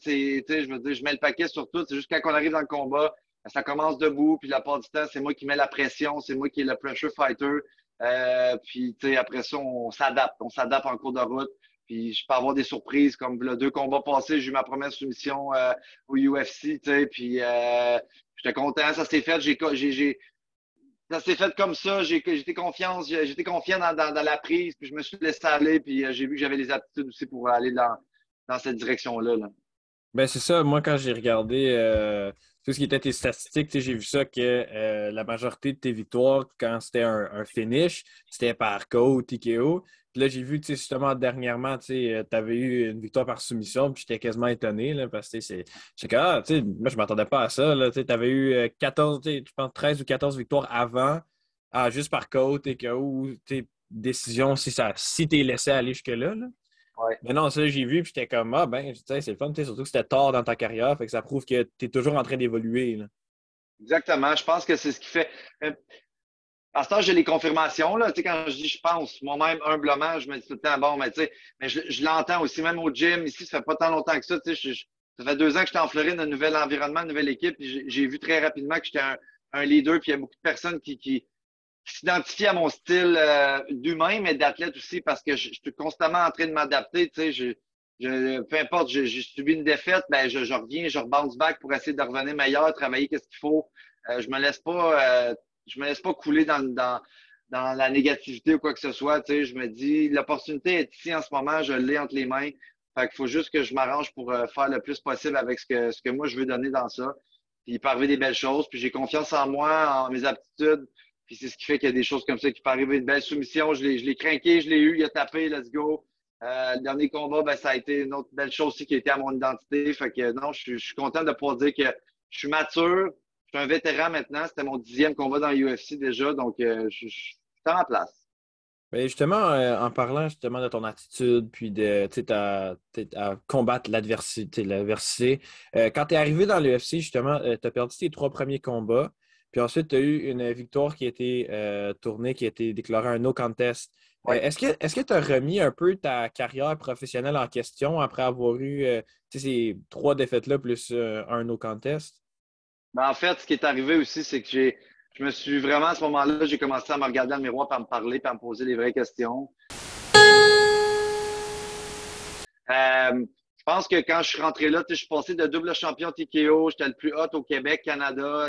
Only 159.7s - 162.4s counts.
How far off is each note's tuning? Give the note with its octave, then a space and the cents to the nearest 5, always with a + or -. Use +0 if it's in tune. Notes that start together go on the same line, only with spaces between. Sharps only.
G#4 +15